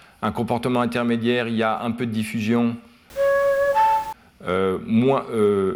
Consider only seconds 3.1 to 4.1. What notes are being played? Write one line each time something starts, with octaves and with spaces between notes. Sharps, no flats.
C#5
A5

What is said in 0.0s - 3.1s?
Un comportement intermédiaire, il y a un peu de diffusion,